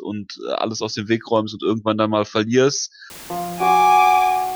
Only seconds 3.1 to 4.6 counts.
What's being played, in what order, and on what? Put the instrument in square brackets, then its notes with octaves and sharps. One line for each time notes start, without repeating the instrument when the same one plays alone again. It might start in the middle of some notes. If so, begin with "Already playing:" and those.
[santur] F3
[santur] F#4 C6 [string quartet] G#5 D6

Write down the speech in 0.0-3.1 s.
und äh, alles aus dem Weg räumst und irgendwann dann mal verlierst